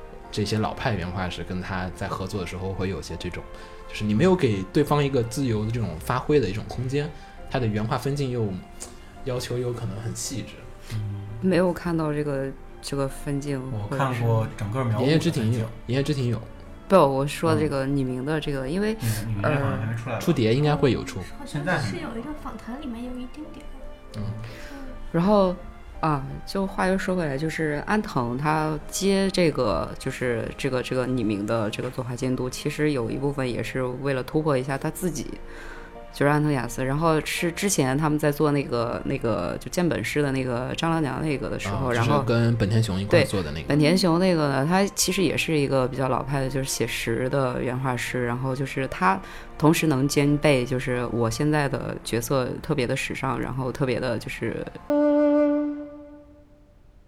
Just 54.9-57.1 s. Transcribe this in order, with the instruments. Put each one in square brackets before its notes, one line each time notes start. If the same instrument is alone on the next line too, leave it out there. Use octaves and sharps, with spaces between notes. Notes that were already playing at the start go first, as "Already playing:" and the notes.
Already playing: [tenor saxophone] D4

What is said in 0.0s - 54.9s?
这些老派原画师跟他在合作的时候会有些这种，就是你没有给对方一个自由的这种发挥的一种空间，他的原画分镜又要求有可能很细致。没有看到这个这个分镜。我看过整个描《绘炎炎之庭》有，有《炎炎之庭》有不，我说这个匿名的这个，因为你们你们那好像还没出碟应该会有出。好现在像是有一个访谈里面有一丁点。嗯，然后啊，就话又说回来，就是安藤他接这个就是这个这个匿名的这个作画监督，其实有一部分也是为了突破一下他自己。就是安藤雅思，然后是之前他们在做那个那个就见本师的那个张良娘那个的时候，啊然后跟本田雄一块对做的那个，本田雄那个呢，他其实也是一个比较老派的，就是写实的原画师。然后就是他同时能兼备，就是我现在的角色特别的时尚，然后特别的就是